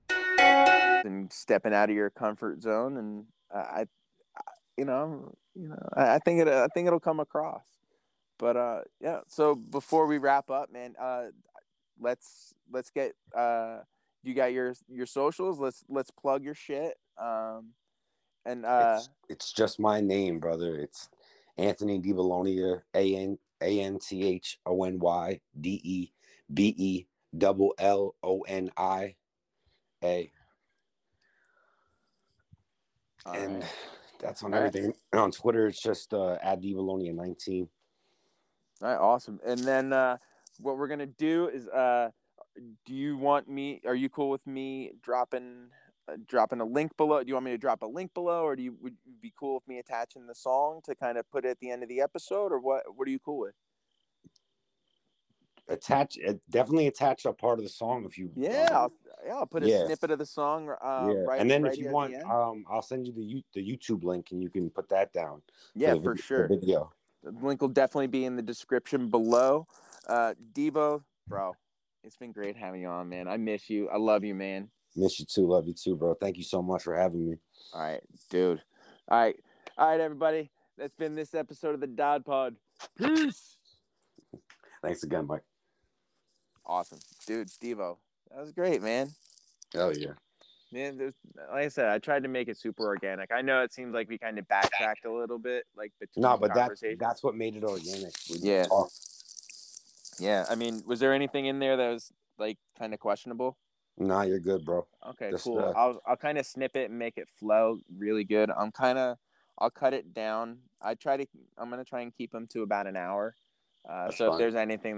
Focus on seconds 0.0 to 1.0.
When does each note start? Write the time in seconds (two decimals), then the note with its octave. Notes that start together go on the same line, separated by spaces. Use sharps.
0.10 F#4
0.38 C#4 F#5
0.66 F#4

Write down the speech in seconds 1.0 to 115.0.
and stepping out of your comfort zone, and I, I you know, you know, I, I think it, I think it'll come across. But uh, yeah. So before we wrap up, man, uh, let's let's get uh, you got your your socials. Let's let's plug your shit. Um, and uh, it's, it's just my name, brother. It's Anthony Debellonia, A N A N T H O N Y D E B E double L O N I A. And right. that's on All right. everything. And on Twitter, it's just uh, at Debellonia 19. All right, awesome. And then uh, what we're gonna do is, uh, do you want me? Are you cool with me dropping dropping a link below? Do you want me to drop a link below, or do you would you be cool with me attaching the song to kind of put it at the end of the episode, or what? What are you cool with? Attach, uh, definitely attach a part of the song if you. Yeah, um, I'll, yeah, I'll put a yeah. snippet of the song. Uh, yeah. right, and then right if you want, um, I'll send you the you the YouTube link, and you can put that down. yeah, for the sure. video. The link will definitely be in the description below. Uh, Debo, bro, it's been great having you on, man. I miss you. I love you, man. Miss you too. Love you too, bro. Thank you so much for having me. All right, dude. All right, all right, everybody. That's been this episode of the DODPOD. Peace. Thanks again, Mike. Awesome, dude. Debo, that was great, man. Oh yeah. Man, there's, like I said, I tried to make it super organic. I know it seems like we kind of backtracked a little bit, like between No, but that's that's what made it organic. We Yeah. yeah. I mean, was there anything in there that was like kind of questionable? Nah, you're good, bro. Okay, Just, cool. uh, I'll I'll kind of snip it and make it flow really good. I'm kind of I'll cut it down. I try to I'm gonna try and keep them to about an hour. Uh, That's so if there's anything